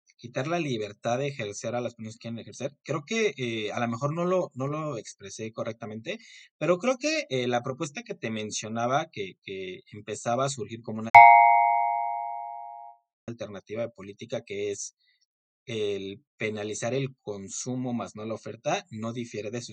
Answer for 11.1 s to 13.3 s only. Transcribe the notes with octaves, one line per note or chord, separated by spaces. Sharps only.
F5 G#5 A#5 C7 C#7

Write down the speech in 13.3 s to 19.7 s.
alternativa de política, que es el penalizar el consumo más no la oferta, no difiere de eso.